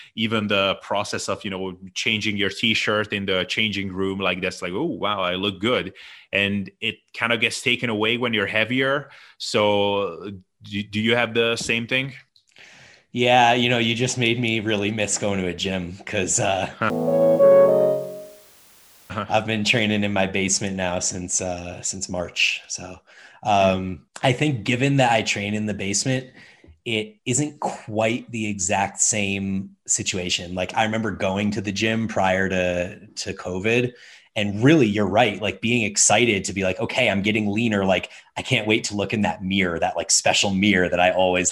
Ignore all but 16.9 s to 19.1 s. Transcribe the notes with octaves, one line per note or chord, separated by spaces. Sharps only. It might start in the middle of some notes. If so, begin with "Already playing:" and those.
Already playing: A2 E3 B3
C#5
C#3 F#3 A3 C#5
D#5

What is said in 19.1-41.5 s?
I've been training in my basement now since uh, since March. So um, I think, given that I train in the basement, it isn't quite the exact same situation. Like I remember going to the gym prior to to COVID and really you're right like being excited to be like okay i'm getting leaner like i can't wait to look in that mirror that like special mirror that i always